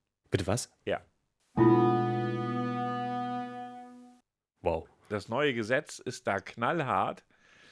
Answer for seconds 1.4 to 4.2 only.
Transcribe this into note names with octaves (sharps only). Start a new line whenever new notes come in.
B2 G#3 A3 B3 D4 E4 F4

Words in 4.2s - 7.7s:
Wow. Das neue Gesetz ist da knallhart.